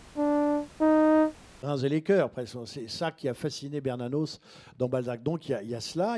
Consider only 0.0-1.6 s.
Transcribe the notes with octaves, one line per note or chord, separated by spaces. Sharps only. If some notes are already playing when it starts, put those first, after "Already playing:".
D4
D#4